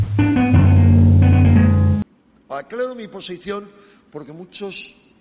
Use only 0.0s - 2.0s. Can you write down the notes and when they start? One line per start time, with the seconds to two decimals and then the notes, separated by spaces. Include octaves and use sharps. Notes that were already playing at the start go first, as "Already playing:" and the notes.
Already playing: G#2
0.19 D4
0.36 B3
0.53 F#2 D3 D4
0.65 B3
0.76 A#3
1.22 B3
1.33 B3
1.45 A#3
1.56 G#3